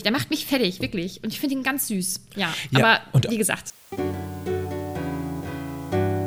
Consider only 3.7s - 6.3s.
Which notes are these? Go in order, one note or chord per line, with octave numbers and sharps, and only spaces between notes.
G4
F#2 D3 D4 F#4
C#4 E4
F#2 D3 F#4 A4
D4 F#4
E2 C#3 E3
E2 C#3 E3
G2 E3 D4 F#4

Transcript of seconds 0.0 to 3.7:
Der macht mich fertig, wirklich. Und ich finde ihn ganz süß. Ja, aber und wie gesagt.